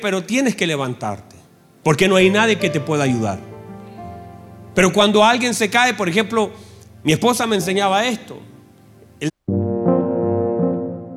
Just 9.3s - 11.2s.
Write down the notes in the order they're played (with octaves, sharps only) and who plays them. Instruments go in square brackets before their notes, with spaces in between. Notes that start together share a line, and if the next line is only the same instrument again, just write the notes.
[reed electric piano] G2 [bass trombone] A#2
[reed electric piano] F3 C4
G2
F3 C4